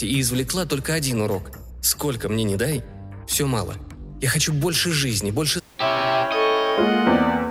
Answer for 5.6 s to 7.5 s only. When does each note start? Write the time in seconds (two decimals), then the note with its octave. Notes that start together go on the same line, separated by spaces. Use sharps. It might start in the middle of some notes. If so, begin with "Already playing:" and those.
5.80 C#4 E4 G4 E5 G5
6.32 A4 D#5 C#6
6.78 G#3 A#3 F4 F#5
7.07 E2 C4 D5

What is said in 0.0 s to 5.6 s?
и извлекла только один урок. Сколько мне не дай, все мало. Я хочу больше жизни, больше